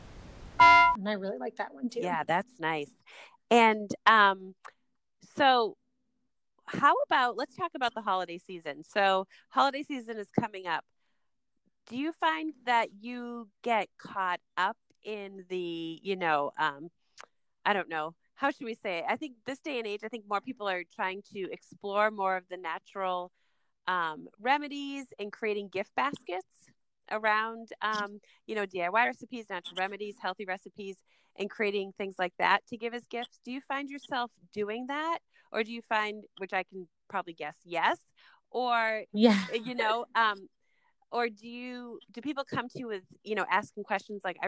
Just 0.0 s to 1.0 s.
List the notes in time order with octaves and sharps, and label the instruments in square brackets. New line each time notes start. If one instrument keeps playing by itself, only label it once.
[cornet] F5 [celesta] B5